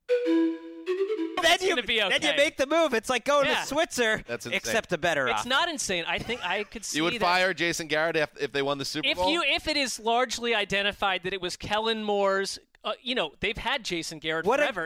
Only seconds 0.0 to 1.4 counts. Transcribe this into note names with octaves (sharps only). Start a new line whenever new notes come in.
B4
E4
F#4
G4
A4
E4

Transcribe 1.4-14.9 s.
Yeah, if then you- going to be okay. Then you make the move. It's like going Yeah. to Switzer, That's insane. except a better It's offense. not insane. I think I could see you would that fire Jason Garrett if, if they won the Super if Bowl? you if it is largely identified that it was Kellen Moore's. Uh, you know they've had Jason Garrett What if- forever.